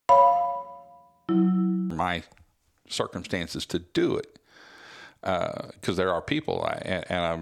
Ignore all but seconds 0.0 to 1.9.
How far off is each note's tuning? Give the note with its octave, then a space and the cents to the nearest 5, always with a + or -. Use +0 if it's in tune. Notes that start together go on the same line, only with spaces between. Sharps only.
C#5 +10 F5 +0 B5 +0
F#3 +0 E4 +0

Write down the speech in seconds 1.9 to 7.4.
my circumstances to do it. Because there are people, I, and, and